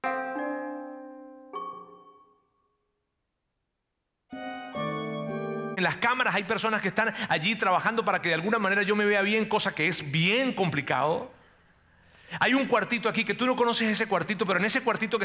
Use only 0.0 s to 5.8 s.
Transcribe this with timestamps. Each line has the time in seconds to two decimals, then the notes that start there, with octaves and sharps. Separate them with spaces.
0.04 C4 A4 F5
0.35 D4 D5
1.53 G#4 C#6
4.33 C4 D#5 F#5
4.75 D#3 A3 D5 C#6
5.28 A#3 G4 G5